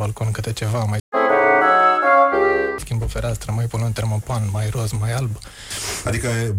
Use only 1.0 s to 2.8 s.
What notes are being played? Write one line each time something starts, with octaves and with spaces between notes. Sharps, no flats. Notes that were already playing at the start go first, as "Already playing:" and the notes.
A3 C4 C#4 E4 G#4 A4
A2 C#3 D#4 G4 F#5
F#3 D#4 F#5 G#5 E6
C#4 F5
C#2 G4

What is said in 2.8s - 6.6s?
schimbă o fereastră, mai pune un termopan, mai roz, mai alb. Adică